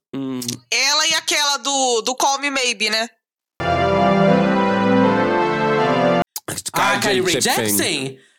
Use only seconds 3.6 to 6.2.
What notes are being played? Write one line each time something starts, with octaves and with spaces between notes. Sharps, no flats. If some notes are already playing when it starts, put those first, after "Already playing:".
Already playing: F2 C3 E3 G3 D5 F5
A2 G3 C4 B4
B4
D3 F3 A3 A4 C5
C5 E5
C3 F3 B3 D5 F5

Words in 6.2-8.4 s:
Ah, Carly Rae Jepsen.